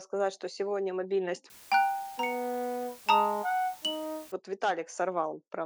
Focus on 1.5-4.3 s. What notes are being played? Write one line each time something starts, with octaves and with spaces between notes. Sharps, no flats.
G5 A#5 F#6
B3 A#5 C#7
G#3 A5 A#5 D#6
F#5
D#4 F#7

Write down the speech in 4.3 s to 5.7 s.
вот Виталик сорвал про